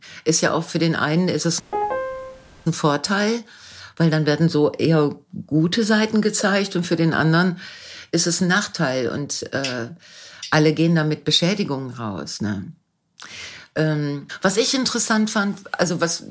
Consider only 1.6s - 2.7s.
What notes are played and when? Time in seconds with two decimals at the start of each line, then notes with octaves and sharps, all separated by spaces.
1.73 G#4
1.82 G#5
1.90 C5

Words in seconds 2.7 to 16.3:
ein Vorteil, weil dann werden so eher gute Seiten gezeigt und für den anderen ist es ein Nachteil und äh, alle gehen da mit Beschädigungen raus. Ne? Ähm, was ich interessant fand, also was